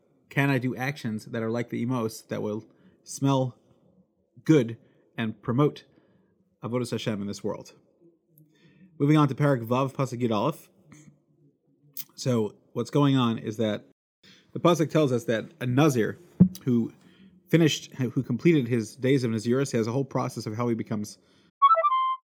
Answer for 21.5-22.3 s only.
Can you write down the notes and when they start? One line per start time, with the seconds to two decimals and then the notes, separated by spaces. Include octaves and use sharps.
21.61 C#6
21.68 E6
21.75 E5
21.82 D6
21.89 C6